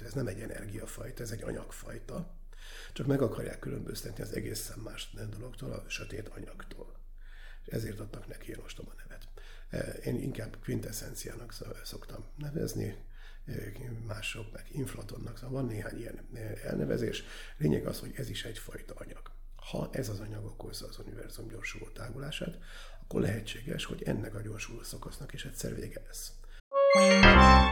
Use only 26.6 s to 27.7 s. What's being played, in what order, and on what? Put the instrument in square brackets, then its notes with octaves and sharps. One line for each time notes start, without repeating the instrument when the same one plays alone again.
[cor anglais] C#5
[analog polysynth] G3 C#6 C7
[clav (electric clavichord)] A#4
[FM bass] D1 [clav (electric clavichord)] G3 C#4 C5 [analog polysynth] F4 A4 F#5 [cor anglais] D#5
[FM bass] C2 [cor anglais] C4 [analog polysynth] A5 C#6